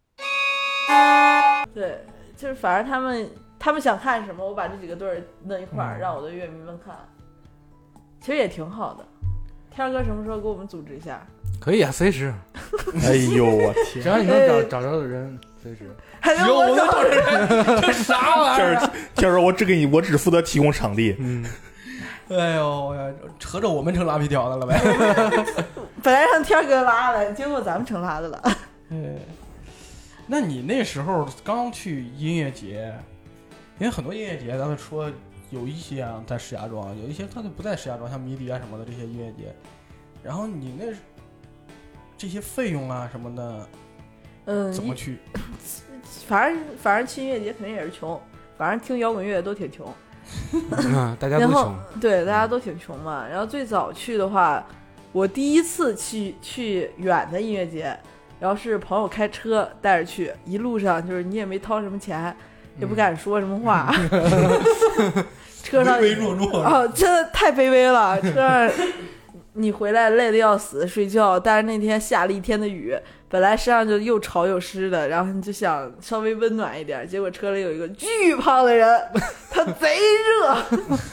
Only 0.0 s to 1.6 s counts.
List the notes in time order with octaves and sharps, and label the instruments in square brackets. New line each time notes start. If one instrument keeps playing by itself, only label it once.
[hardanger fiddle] C#5 D#6
[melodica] D4 D5 C6 [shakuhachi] G#5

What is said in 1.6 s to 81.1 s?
对，就是反正他们他们想看什么，我把这几个队儿弄一块儿，嗯让我的乐迷们看，其实也挺好的。天儿哥什么时候给我们组织一下？可以啊，随时，哎呦我天！只要你能哎找找着的人，随时。还有我找人，这啥玩意儿？这儿这儿我只给你，我只负责提供场地。嗯，哎呦，合着我们成拉皮条的了呗？本来让天儿哥拉的，结果咱们成拉的了。哎，那你那时候刚去音乐节，因为很多音乐节，咱们说有一些啊在石家庄，有一些它就不在石家庄，像迷笛啊什么的这些音乐节。然后你那这些费用啊什么的嗯，怎么去？反正反正去音乐节肯定也是穷，反正听摇滚乐都挺穷。嗯，大家都然后穷，对，大家都挺穷嘛。然后最早去的话，我第一次去去远的音乐节，然后是朋友开车带着去，一路上就是你也没掏什么钱，也不敢说什么话，车上唯唯诺诺哦，真的太卑微了。车上你回来累得要死，睡觉，但是那天下了一天的雨，本来身上就又潮又湿的，然后你就想稍微温暖一点，结果车里有一个巨胖的人，他贼热，